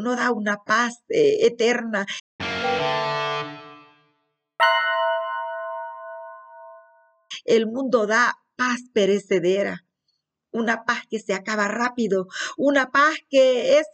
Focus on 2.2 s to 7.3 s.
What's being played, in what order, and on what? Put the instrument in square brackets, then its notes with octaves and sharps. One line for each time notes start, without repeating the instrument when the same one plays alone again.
[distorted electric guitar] F#2 A#3
[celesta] B4 G5
[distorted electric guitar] D3 [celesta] E5
[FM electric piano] E5 A#5 C6 F#6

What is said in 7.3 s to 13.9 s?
El mundo da paz perecedera una paz que se acaba rápido, una paz que es